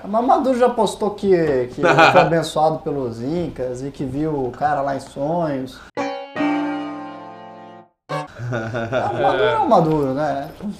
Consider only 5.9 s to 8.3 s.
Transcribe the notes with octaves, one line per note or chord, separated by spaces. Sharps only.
C#4 B4 C#5 G5
A2 F3 D4 D#5
D3 C5 C#5